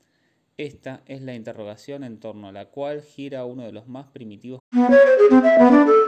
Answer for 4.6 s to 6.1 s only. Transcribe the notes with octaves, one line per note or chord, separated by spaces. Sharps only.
B3
C#5
C5
G#4
C4
E5
B3
D4
A4